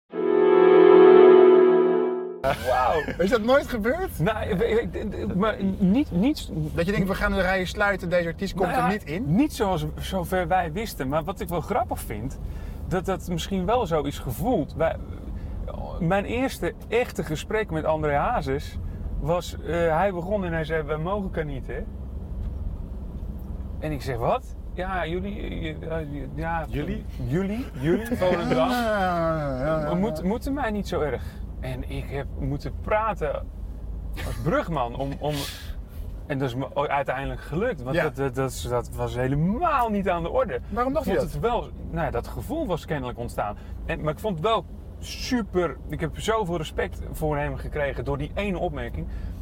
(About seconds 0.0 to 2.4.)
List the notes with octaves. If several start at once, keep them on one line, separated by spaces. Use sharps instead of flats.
F3 B3 E4 F#4 G#4 A4